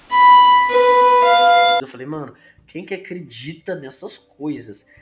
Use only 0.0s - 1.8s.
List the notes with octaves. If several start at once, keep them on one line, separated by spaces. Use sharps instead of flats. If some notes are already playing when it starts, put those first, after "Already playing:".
B5
B4
F5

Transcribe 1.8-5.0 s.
Eu falei, mano, quem que acredita nessas coisas?